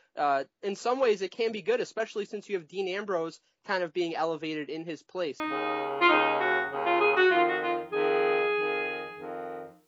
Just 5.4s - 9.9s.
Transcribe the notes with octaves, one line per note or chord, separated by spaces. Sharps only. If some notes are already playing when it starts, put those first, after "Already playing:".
Already playing: D#4
D#2 C#3
F4
D#2 C#3 D#4
F#4
D#2 C#3
F4
G#4
F#4
F2 D#3 F4
F#4
F4
F2 D#3 G#4
F2 D#3
F2 D#3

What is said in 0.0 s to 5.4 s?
uh, in some ways, it can be good, especially since you have Dean Ambrose kind of being elevated in his place.